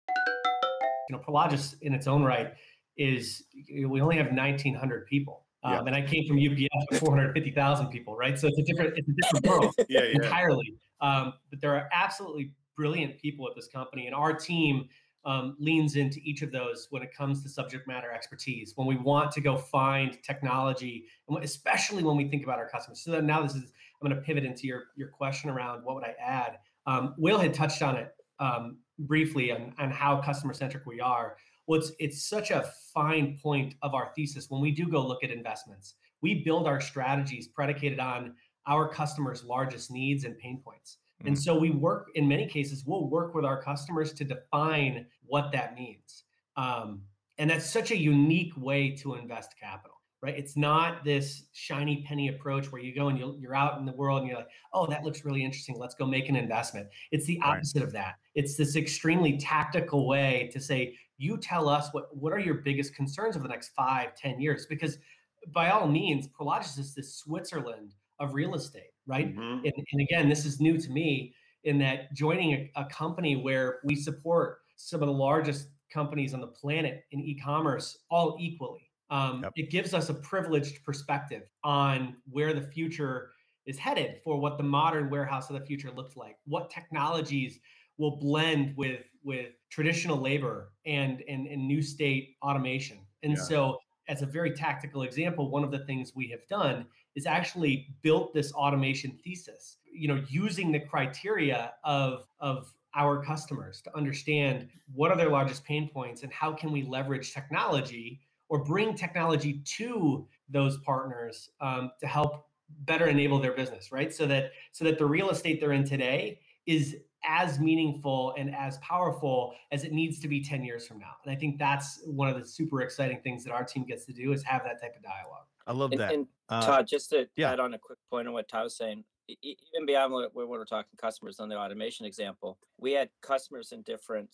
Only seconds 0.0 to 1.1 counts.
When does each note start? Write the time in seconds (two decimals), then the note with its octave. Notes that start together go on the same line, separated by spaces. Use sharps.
0.08 F#5
0.16 F#6
0.26 B4 G6
0.45 F#5 E6
0.63 C5 E6
0.81 E5 G5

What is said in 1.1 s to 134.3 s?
You know, Prologis in its own right is we only have 1,900 people. Um, yeah. And I came from UPS with 450,000 people, right? So it's a different, it's a different world yeah, yeah. entirely. Um, but there are absolutely brilliant people at this company, and our team um, leans into each of those when it comes to subject matter expertise. When we want to go find technology, and especially when we think about our customers. So now this is I'm going to pivot into your your question around what would I add. Um, Will had touched on it um, briefly on, on how customer centric we are. Well, it's, it's such a fine point of our thesis when we do go look at investments. We build our strategies predicated on our customers' largest needs and pain points. And so we work in many cases, we'll work with our customers to define what that means. Um, And that's such a unique way to invest capital right? It's not this shiny penny approach where you go and you are out in the world and you're like, oh, that looks really interesting. Let's go make an investment. It's the opposite right. of that. It's this extremely tactical way to say, you tell us what what are your biggest concerns over the next five, ten years? Because by all means, Prologis is this Switzerland of real estate, right? Mm-hmm. And, and, again, this is new to me in that joining a, a company where we support some of the largest companies on the planet in e-commerce all equally um, yep. It gives us a privileged perspective on where the future is headed for what the modern warehouse of the future looks like. What technologies will blend with with traditional labor and and, and new state automation. And yeah. so as a very tactical example, one of the things we have done is actually built this automation thesis, you know, using the criteria of, of our customers to understand what are their largest pain points and how can we leverage technology or bring technology to those partners um, to help better enable their business right? So that so that the real estate they're in today is as meaningful and as powerful as it needs to be 10 years from now and i think that's one of the super exciting things that our team gets to do is have that type of dialogue i love that and, and uh, todd just to yeah. add on a quick point on what todd was saying even beyond what we're talking customers on the automation example we had customers in different